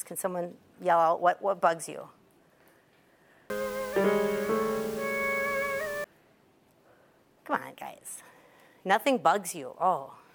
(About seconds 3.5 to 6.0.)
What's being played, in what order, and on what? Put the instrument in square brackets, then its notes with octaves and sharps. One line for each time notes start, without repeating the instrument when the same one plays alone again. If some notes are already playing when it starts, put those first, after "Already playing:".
Already playing: [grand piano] G#3 [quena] C5
[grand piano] G3 [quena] D5
[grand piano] G#3 [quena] C#5
[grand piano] A3
[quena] C#5
D#5
D5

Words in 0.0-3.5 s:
Can someone yell out what, what bugs you?